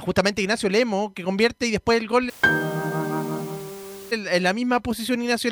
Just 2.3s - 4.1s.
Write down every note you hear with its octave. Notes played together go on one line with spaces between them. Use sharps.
D#3 E3 G3 A#3 D#4 G6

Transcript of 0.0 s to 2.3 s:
justamente Ignacio Lemo, que convierte y después el gol